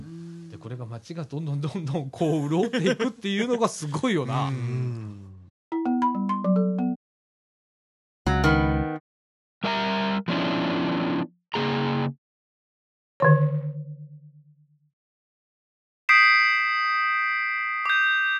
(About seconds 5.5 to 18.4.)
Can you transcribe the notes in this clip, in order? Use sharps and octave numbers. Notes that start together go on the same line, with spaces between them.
E4
B3
B5
G3
C6
F#3
A4
B3
C#2 F#3
D#3 B3
G3 A#4 E5 A5 A#5
F3 B3 C#4 D4 E4
C#3 A#3 G#4 A#5
D3 D#3 C#5
D#6 G6 B6 C7 D7 E7
D6 G6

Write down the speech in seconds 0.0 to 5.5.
ーで、これが街がどんどんどんどんこう潤っていくっていうのがすごいよな。ううん